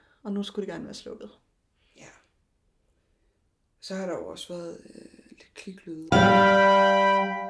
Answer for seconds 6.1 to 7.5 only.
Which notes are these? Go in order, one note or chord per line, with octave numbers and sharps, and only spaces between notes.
G3 F5 G5 B5